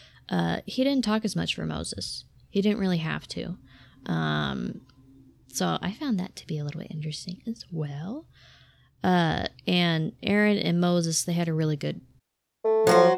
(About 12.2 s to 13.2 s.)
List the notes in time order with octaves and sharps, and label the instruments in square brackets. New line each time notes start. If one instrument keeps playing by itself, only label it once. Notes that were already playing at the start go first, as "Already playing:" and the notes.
[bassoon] A3
[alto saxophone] F3 [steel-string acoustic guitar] F#3 F#4 C5